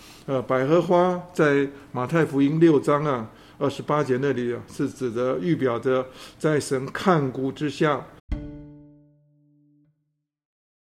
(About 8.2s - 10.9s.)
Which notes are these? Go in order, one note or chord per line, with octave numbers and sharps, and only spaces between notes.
D3 D4